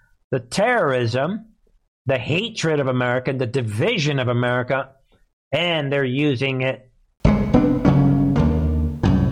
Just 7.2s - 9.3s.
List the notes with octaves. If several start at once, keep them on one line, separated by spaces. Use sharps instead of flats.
G1 C3 G#3
F1 B3 C4 D4
G1 C#3 F#3 C#4
D#2 D3 A#3
C2 F#2 A2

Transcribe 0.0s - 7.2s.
the terrorism, the hatred of America, the division of America, and they're using it